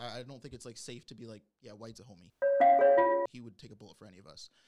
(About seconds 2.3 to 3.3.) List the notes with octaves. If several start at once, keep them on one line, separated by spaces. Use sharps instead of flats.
C#5
C#4 F5
G#4 C#5
F4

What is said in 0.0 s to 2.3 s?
I, I don't think it's like safe to be like, yeah, White's a homie.